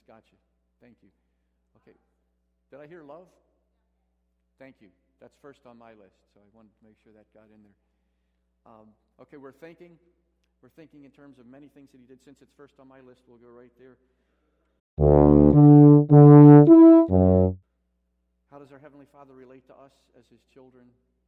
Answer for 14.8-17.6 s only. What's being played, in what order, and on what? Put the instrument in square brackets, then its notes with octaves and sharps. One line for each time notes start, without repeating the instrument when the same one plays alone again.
[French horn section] D2
D3
D3
E4
F#2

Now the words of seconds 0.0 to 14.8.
Gotcha. Thank you. Okay. Did I hear love? Thank you. That's first on my list, so I wanted to make sure that got in there. Um, okay, we're thinking. We're thinking in terms of many things that he did. Since it's first on my list, we'll go right there.